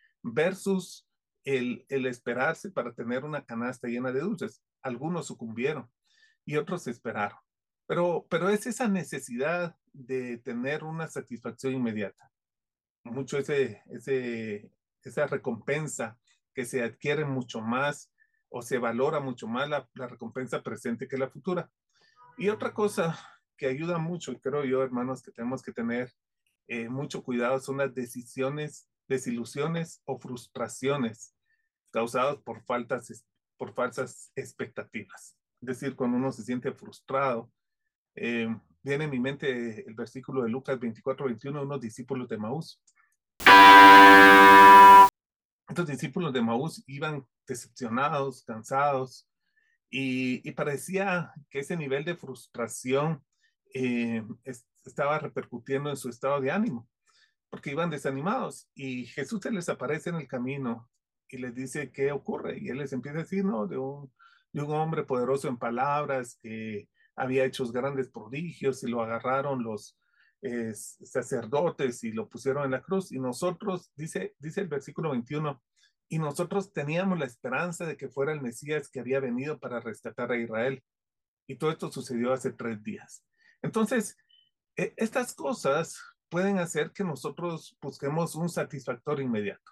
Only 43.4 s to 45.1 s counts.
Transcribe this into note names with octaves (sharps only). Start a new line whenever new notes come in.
G4 B4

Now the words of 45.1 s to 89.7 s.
Estos discípulos de Maús iban decepcionados, cansados, y, parecía que ese nivel de frustración eh, estaba repercutiendo en su estado de ánimo, porque iban desanimados. Y Jesús se les aparece en el camino y les dice qué ocurre. Y él les empieza a decir, ¿no? De un, de un hombre poderoso en palabras que había hecho grandes prodigios y lo agarraron los sacerdotes y lo pusieron en la cruz. Y nosotros, dice, dice el versículo 21, y nosotros teníamos la esperanza de que fuera el Mesías que había venido para rescatar a Israel. Y todo esto sucedió hace tres días. Entonces, e, estas cosas pueden hacer que nosotros busquemos un satisfactor inmediato.